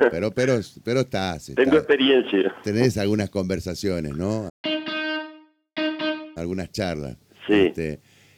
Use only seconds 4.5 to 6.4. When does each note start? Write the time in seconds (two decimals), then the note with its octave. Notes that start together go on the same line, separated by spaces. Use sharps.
4.65 D#4
4.88 D#4
5.78 D#4
6.00 D#4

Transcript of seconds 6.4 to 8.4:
Algunas charlas. Sí. Este,